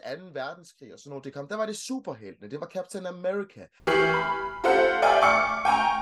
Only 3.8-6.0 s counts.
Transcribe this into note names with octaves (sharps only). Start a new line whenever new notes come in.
E3 G4 C#6 F6 C7 F#7
B5
F4 G4 A4 C5 F5 F#5
D5 E5 F5 G5 G#5 F6
C#6 D6 C#7
G5 G#5 A#5 C#6